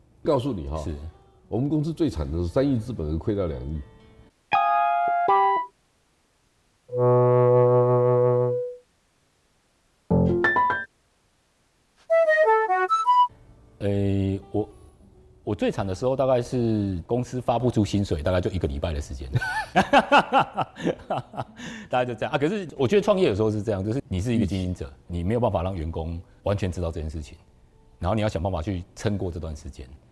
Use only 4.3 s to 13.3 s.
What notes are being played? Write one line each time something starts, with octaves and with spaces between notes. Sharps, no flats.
F5 G5 G#5 D#6
G4 B5
B2 B4
F1
F4
A6
B5
G6
E5
D#5
A4
F#4
E6
B5